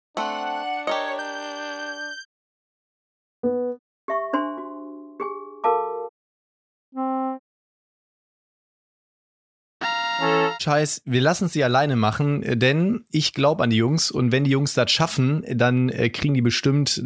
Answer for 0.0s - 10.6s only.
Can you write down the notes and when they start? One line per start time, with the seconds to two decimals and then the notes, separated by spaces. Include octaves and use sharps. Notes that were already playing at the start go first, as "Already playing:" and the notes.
0.17 A3 C4 D4 F#5
0.87 G4 A#4 C#5 D#5
1.19 G6
3.43 B3
4.08 G4 E5 C#6
4.33 D4 C5 G#5 C6
4.58 F#4
5.20 G4 G#4 G#5
5.64 F#4 A4 A#4 F5 A5 D6
6.95 C4
9.81 F5 A#5
10.20 E3 C#4 A4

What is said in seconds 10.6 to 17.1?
Scheiß, wir lassen sie alleine machen, denn ich glaube an die Jungs und wenn die Jungs das schaffen, dann äh, kriegen die bestimmt